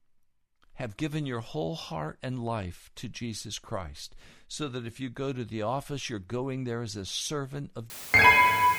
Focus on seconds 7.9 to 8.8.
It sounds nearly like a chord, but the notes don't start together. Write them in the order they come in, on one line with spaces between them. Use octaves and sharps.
C7 C#7 G#6 D#7 B5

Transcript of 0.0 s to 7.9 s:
have given your whole heart and life to Jesus Christ, so that if you go to the office, you're going there as a servant of